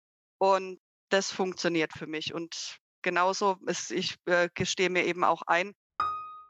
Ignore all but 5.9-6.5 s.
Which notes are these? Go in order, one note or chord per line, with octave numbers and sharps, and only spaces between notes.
D#6